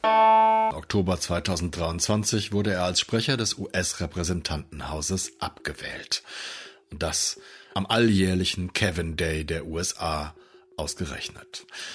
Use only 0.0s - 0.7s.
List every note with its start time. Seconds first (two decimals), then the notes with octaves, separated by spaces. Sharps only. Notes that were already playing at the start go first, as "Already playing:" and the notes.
0.04 A3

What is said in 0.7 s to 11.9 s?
Oktober 2023, wurde er als Sprecher des US-Repräsentantenhauses abgewählt. Und das am alljährlichen Kevin Day der USA ausgerechnet.